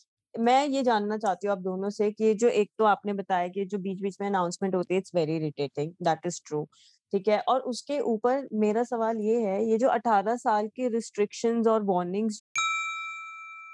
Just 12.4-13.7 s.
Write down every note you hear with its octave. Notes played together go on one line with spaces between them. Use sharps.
E6 D7